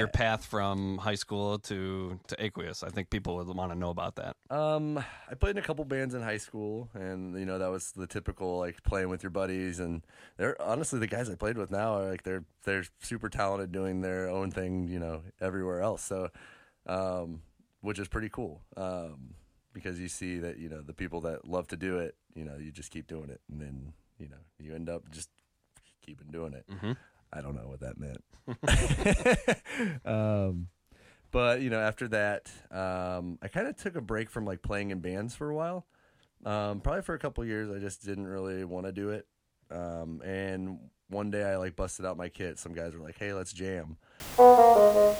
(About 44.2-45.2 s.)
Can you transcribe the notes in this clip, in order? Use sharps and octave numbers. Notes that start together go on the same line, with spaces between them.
B3
A#3
G#3
G#3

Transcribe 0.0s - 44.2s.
your path from high school to to Aqueous. I think people would want to know about that. Um, I played in a couple bands in high school, and you know that was the typical like playing with your buddies. And they're honestly the guys I played with now are like they're they're super talented doing their own thing, you know, everywhere else. So, um, which is pretty cool. Um, because you see that you know the people that love to do it, you know, you just keep doing it, and then you know you end up just keeping doing it. I don't know what that meant. um, but you know, after that, um, I kind of took a break from like playing in bands for a while. Um, probably for a couple years, I just didn't really want to do it. Um, and one day, I like busted out my kit. Some guys were like, "Hey, let's jam,"